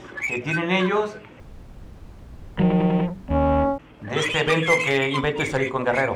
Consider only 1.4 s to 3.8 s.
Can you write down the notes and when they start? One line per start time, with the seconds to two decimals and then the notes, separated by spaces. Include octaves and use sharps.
2.59 D#3 F3 F#3
3.30 D#2 C#4